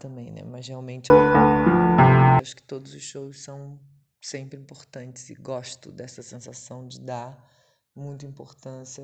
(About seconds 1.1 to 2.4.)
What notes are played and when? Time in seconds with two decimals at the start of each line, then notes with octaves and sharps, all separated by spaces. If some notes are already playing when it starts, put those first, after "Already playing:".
Already playing: D2 B4
1.35 D2
1.66 F3
1.98 C3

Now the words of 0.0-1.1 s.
também, né? Mas realmente